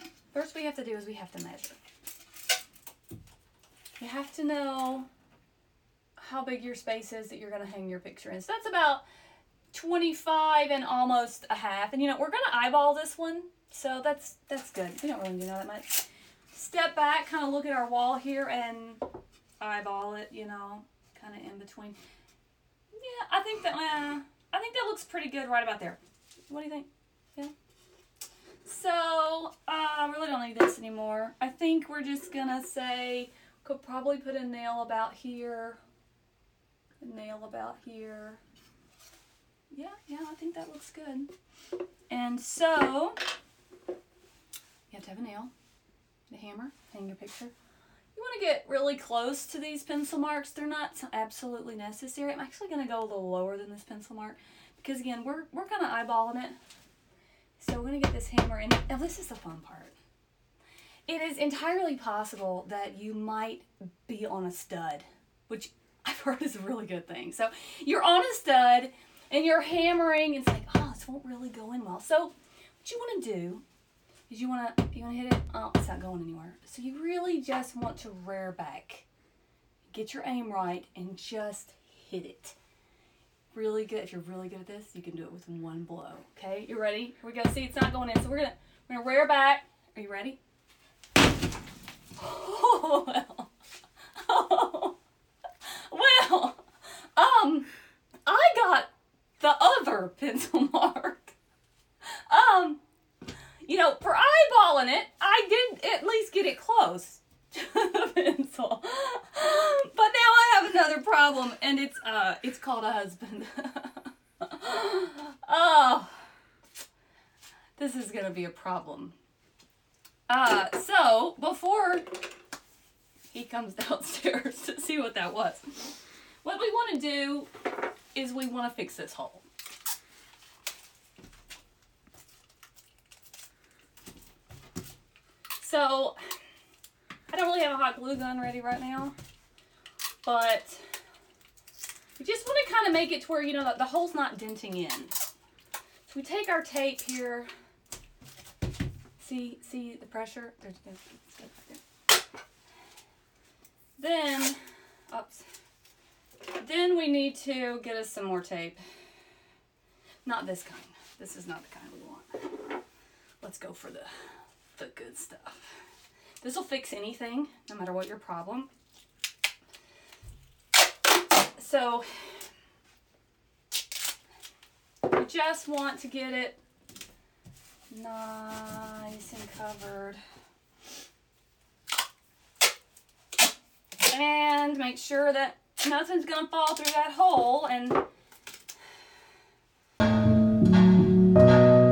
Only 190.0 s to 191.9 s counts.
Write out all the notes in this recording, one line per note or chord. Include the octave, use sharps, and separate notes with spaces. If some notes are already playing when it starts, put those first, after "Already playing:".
Already playing: A2 D#5
A2
F#3
F#3
B2 D#5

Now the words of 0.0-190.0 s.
First we have to do is we have to measure. You have to know how big your space is that you're going to hang your picture in. So that's about 25 and almost a half. And you know, we're going to eyeball this one. So that's that's good. We don't really need to know that much. Step back, kind of look at our wall here and eyeball it, you know, kind of in between. Yeah, I think that uh, I think that looks pretty good right about there. What do you think? Yeah. So, uh, I really don't need this anymore. I think we're just gonna say, could probably put a nail about here. A nail about here. Yeah, yeah, I think that looks good. And so, you have to have a nail, the hammer, hang your picture. You want to get really close to these pencil marks. They're not absolutely necessary. I'm actually going to go a little lower than this pencil mark because again, we're, we're kind of eyeballing it. So we're going to get this hammer in. Now this is the fun part. It is entirely possible that you might be on a stud, which I've heard is a really good thing. So you're on a stud and you're hammering. and It's like, oh, this won't really go in well. So what you want to do is you want to you want to hit it. Oh, it's not going anywhere. So you really just want to rear back, get your aim right, and just hit it really good. If you're really good at this, you can do it with one blow. Okay, you ready? Here we go. See, it's not going in. So we're gonna we're gonna rear back. Are you ready? Oh well. Oh. Well. Um, I got the other pencil mark. Um, you know, for eyeballing it, I did at least get it close to the pencil. But now I have another problem, and it's uh, it's called a husband. oh, this is gonna be a problem. Uh, so before he comes downstairs to see what that was, what we want to do is we want to fix this hole. So I don't really have a hot glue gun ready right now, but we just want to kind of make it to where, you know, the, the hole's not denting in. So we take our tape here. See, see the pressure? There's, there's, there's then, oops. Then we need to get us some more tape. Not this kind. This is not the kind we want. Let's go for the, the good stuff. This will fix anything, no matter what your problem. So, we just want to get it nice and covered. And make sure that nothing's gonna fall through that hole and man,